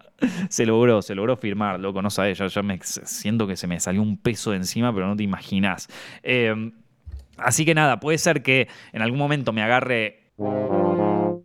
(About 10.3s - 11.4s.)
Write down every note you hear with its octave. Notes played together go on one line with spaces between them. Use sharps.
G#2 C3
G2 F3
G#2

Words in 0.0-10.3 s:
se logró, se logró firmar, loco. No sabes, ya, me siento que se me salió un peso de encima, pero no te imaginas. Eh, así que nada, puede ser que en algún momento me agarre.